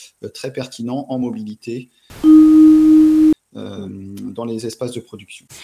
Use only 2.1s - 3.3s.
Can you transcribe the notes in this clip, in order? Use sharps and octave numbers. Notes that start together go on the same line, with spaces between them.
D#4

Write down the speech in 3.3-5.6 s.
dans les espaces de production.